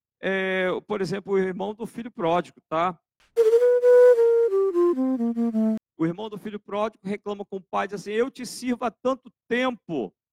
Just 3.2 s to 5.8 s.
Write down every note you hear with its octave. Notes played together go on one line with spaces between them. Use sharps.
A#4
A4
A#4
B4
B4
A#4
G4
F4
C4
A#3
A#3
A3